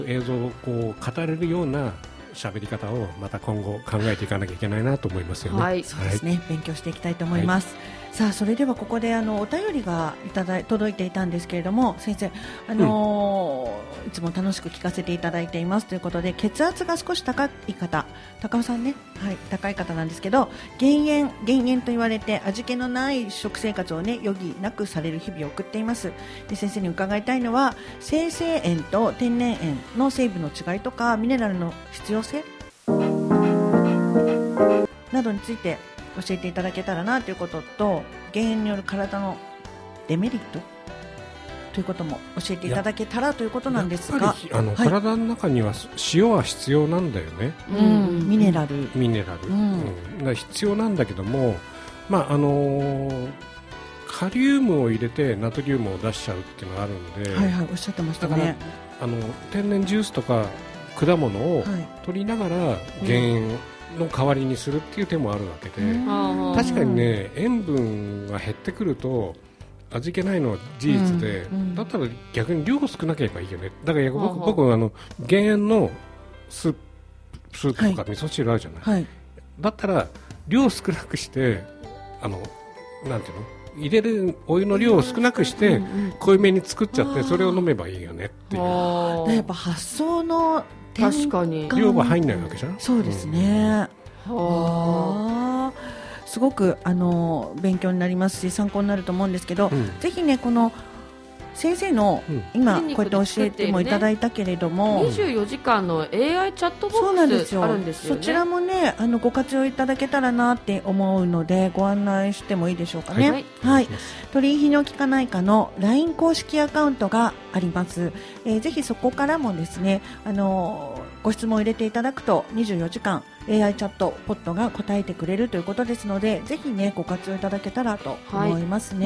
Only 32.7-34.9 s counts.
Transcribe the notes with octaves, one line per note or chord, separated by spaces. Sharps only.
D#3 G3 A#3
F3 G#3 C4 D#4
F3 A#3 D4 F4 A#4
A#3 D#4 A#4
G#3 D#4 G4 C5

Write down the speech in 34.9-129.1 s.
などについて教えていただけたらなということと減塩による体のデメリット？ということも教えていただけたらということなんですやっがぱりあの、はい。体の中には塩は必要なんだよね。うん。ミネラル。ミネラル、うん。だから必要なんだけども、まああのーカリウムを入れてナトリウムを出しちゃうっていうのがあるんで、はいはいおっしゃってましただから、ねあの天然ジュースとか果物をはい。取りながら減塩の代わりにするっていう手もあるわけで、うん。確かにね塩分が減ってくると味気ないのは事実で、うんうん。だったら逆に量少なければいいよね。だから僕,、僕あの減塩のスープスープとかは味噌汁あるじゃない、はい。だったら量少なくしてあのなんていうの？入れるお湯の量を少なくして濃いめに作っちゃってそれを飲めばいいよねっていう。やっぱ発想の転確かに。換量は入んないわけじゃん？そうですね、はああすごくあの勉強になりますし参考になると思うんですけど、うん。ぜひねこの先生のうん。今こうやって教えてもいただいたけれども、24時間の AI チャットボそうなんですよ。ックスあるんですよね。そちらもねあのご活用いただけたらなって思うのでご案内してもいいでしょうかね。はい。はい。鳥居泌尿器科内科の LINE 公式アカウントがあります、えーぜひそこからもですね、あのーご質問を入れていただくと24時間 AI チャットポットが答えてくれるということですのでぜひねご活用いただけたらと思いますね。